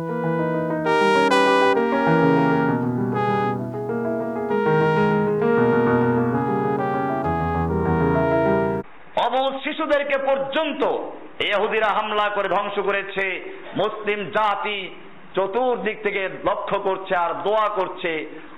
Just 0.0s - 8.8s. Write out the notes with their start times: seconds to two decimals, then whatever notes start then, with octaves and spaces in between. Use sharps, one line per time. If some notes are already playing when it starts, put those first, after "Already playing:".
Already playing: E3 B4
0.09 A#3
0.24 E3
0.39 D#4
0.54 D#4
0.70 D#4
0.85 G4 A#4
1.01 G3
1.15 C#4
1.31 G4 B4
1.46 G4
1.61 G4
1.76 A#3 A#4
1.92 C#4
2.07 E3
2.22 C#3
2.37 A#3
2.52 A#3
2.68 B2
2.83 B2
2.98 G3
3.13 B3 G#4
3.28 G3
3.44 B2
3.59 E4
3.74 G#4
3.89 A#3
4.05 E4
4.20 A#3
4.36 G#4
4.50 G#3 A#4
4.66 D#3
4.81 D#3
4.96 G#3
5.11 G#3
5.27 G#3
5.42 A#3 A#4
5.57 B2
5.72 B2
5.87 B2
6.02 B2
6.17 A#3
6.32 C#3 G#4
6.48 G3
6.64 C#3
6.78 C#4 G4
6.94 C#4
7.09 E4
7.24 E2 G#4
7.40 E2
7.54 E2
7.70 G3 A#4
7.85 E2
8.00 C#3
8.15 E4
8.31 E4
8.46 G3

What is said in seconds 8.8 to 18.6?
অবুধ শিশুদেরকে পর্যন্ত এহুদিরা হামলা করে ধ্বংস করেছে। মুসলিম জাতি চতুর্দিক থেকে লক্ষ্য করছে আর দোয়া করছে।